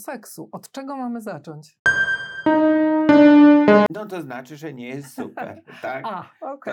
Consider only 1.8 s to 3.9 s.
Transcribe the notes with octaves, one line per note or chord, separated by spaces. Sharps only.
G6
D#4
D4
G#3